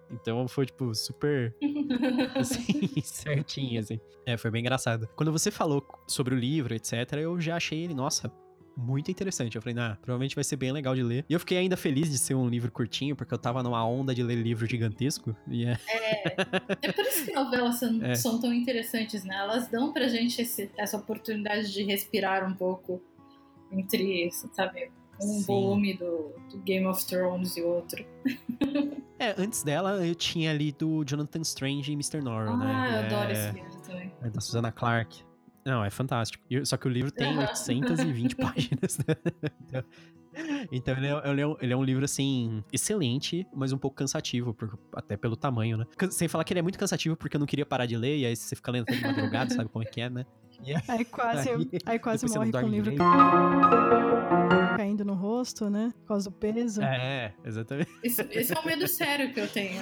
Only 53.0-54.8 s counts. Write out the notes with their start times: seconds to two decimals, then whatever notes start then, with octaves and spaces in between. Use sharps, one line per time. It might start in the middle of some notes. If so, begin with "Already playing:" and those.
Already playing: F3 C6
53.12 C#4
53.19 D#6
53.32 F3
53.52 C#4
53.63 D#6
53.72 A#3 E6
53.91 A#3
54.11 A#3
54.31 F3
54.50 F#3 F6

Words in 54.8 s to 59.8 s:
caindo no rosto, né? Por causa do peso. É, exatamente. Esse, esse é um medo sério que eu tenho.